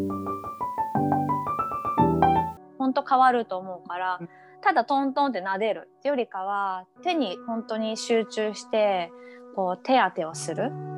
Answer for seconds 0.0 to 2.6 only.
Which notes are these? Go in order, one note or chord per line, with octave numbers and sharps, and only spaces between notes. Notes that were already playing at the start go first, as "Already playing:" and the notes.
Already playing: G2 G3 D4
D6
D6
D6
B5
A5
G2 D3 B3 D4 G5
G5
B5
D6
E6
D6
D6
E2 E3 G3 D4 A5
G5
A5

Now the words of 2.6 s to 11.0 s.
本当変わると思うからうん。ただトントンって撫でるよりかは手に本当に集中してこう手当てをする。